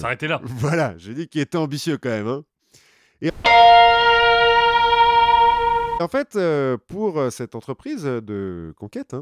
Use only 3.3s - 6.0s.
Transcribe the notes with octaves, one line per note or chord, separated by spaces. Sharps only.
A#4 F5